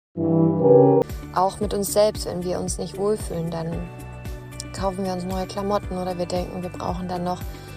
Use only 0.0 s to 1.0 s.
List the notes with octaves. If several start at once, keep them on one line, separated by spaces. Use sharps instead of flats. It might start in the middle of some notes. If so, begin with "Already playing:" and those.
G2 E3
C#3 C#4 G4 A#4 B4